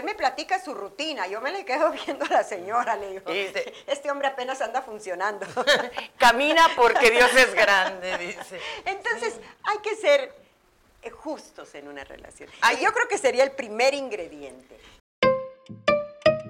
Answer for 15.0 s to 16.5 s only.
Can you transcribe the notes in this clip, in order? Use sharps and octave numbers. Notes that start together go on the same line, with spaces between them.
C5
D5
D#5